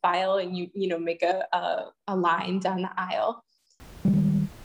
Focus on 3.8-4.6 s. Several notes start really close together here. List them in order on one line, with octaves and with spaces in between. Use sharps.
G3 E3 G#3 D#3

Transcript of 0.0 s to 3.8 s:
file and you you know make a, a, a line down the aisle